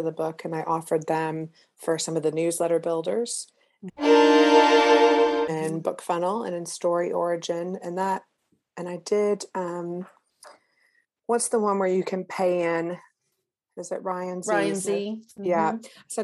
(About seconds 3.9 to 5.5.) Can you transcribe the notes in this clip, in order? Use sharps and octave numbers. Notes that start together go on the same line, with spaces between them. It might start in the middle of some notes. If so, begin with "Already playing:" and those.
D4 D#4 F4 A#4 A5 G6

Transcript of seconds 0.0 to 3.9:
the book and I offered them for some of the newsletter builders mm-hmm.